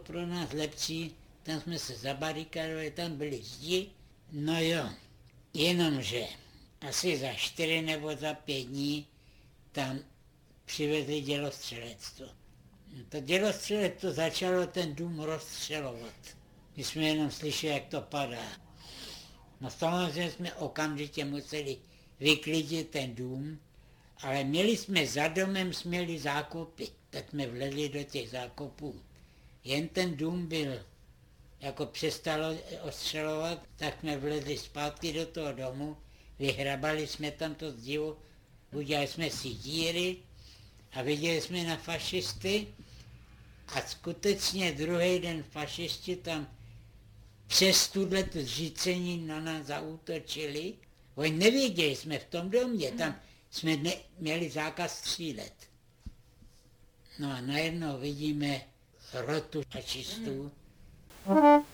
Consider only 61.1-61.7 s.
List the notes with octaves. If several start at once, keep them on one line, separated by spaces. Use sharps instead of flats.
G3
D#4
D4